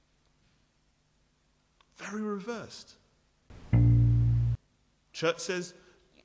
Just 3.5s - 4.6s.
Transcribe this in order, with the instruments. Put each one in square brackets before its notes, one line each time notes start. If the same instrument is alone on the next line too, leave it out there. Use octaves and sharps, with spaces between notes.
[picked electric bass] A#1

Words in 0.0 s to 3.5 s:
Very reversed.